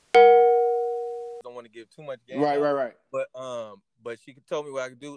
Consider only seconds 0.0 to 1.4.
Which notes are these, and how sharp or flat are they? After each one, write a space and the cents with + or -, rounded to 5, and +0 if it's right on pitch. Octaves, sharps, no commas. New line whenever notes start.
A#4 +20 F#5 +0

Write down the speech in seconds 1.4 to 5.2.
Don't want to give too much game. Right, right, right. But um, but she told me what I could do.